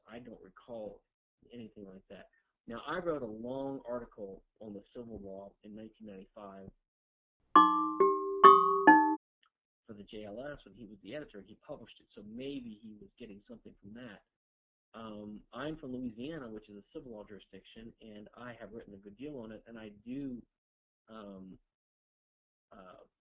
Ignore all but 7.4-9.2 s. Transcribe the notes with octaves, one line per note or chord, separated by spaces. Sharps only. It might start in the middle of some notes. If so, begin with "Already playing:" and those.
D#4 C6 D6
G4
G4 C#6 D#6
D#4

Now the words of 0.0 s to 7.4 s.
I don't recall anything like that. Now, I wrote a long article on the civil law in 1995